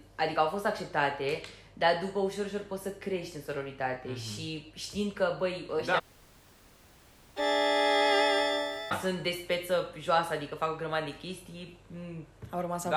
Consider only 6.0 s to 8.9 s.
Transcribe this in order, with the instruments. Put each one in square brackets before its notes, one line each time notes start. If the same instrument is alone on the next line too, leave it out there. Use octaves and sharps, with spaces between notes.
[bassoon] D4 [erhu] G#4 [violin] E5 A6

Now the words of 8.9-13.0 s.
da. sunt de speță joasă, adică fac o grămadă de chestii, m, Au rămas Da.